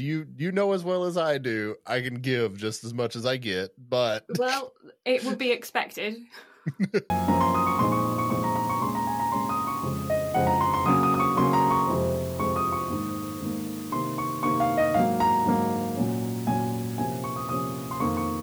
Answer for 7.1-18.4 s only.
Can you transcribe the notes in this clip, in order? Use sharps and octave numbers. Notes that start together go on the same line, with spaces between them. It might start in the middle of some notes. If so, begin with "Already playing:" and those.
Already playing: F#2 F3 A#3 C#4 G#5
F#2 F3 A#3 C#4 A#5
C6
D#6
C#6
A#2 F3 G#3 C4 D#4 C6
C#6
C#6
A#2 F3 G#3 C4 D#4 C#6
A#5
A#5
C#6
A#2 G#3 C#4 C6
A#5
G#5
A#5
A#2 G#3 C#4 C6
D#6
C#6
F2 C#3 F3 G#3
D#5
F2 C#3 F3 G#3 F#5
A#5
C6
C6
C#3 F#3 A#3 C#4 D#6
D#6
D#6
C#6
C#3 F#3 A#3 C#4 C6
A#5
C#6
F2 C3 F3 G#3 C4
F2 C3 F3 G#3 C4 C#6
D#6
C#6
G#2 D#3 A#3
G#2 D#3 A#3
C3 D#3 A#3 C6
C#6
C3 D#3 A#3 C#6
F5
D#5
G#2 F#3 A#3 F5
A#5
G#2 F#3 A#3
A#2 F#3 C#4
A#2 F#3 C#4 G#5
C3 F3 A#3 C#4 G#5
C#6
D#6
C3 F3 A#3 C#4 D#6
C6
F2 D#3 A#3 C#6
C#6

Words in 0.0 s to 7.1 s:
you you know as well as I do, I can give just as much as I get, but Well, it would be expected.